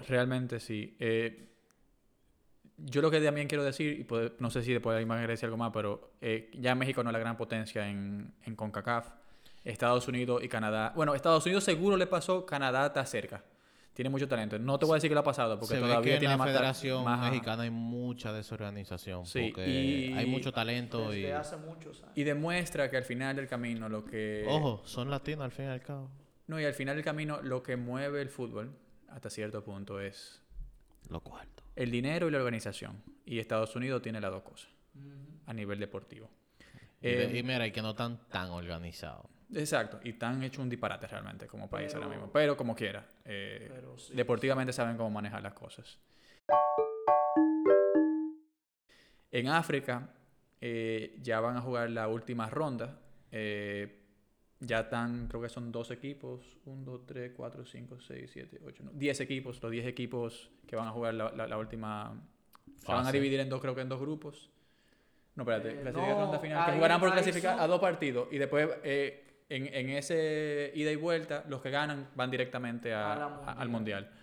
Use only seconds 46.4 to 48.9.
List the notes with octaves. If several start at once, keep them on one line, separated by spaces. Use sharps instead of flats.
D5 F#5 A5 C#6
A4
D5 F#5 A5 C#6
D#4
G4 B4 D5
D#4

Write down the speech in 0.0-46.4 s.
Realmente sí. Eh, yo lo que también quiero decir, y no sé si después hay más decir algo más, pero eh, ya México no es la gran potencia en, en CONCACAF. Estados Unidos y Canadá. Bueno, Estados Unidos seguro le pasó, Canadá está cerca tiene mucho talento. No te voy a decir que lo ha pasado, porque todavía tiene en la Federación Mexicana hay mucha desorganización. Sí, y hay mucho talento. y... hace muchos años. Y demuestra que al final del camino lo que... Ojo, son latinos al fin y al cabo. No, y al final del camino lo que mueve el fútbol, hasta cierto punto, es... Lo cuarto. El dinero y la organización. Y Estados Unidos tiene las dos cosas, a nivel deportivo. Y, eh, mira, y que no están tan organizados. Exacto, y están hecho un disparate realmente como país ahora mismo. Pero como quiera, eh, deportivamente saben cómo manejar las cosas.